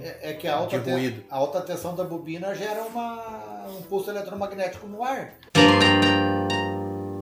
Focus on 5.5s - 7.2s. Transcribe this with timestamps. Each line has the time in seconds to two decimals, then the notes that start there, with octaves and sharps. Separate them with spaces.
5.55 G2 F3 A#3 A#5
5.68 C6
5.80 G5 A#5
6.02 G5 A#5
6.50 A#5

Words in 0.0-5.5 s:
É, é que a alta, De ruído. a alta tensão da bobina gera uma, um pulso eletromagnético no ar.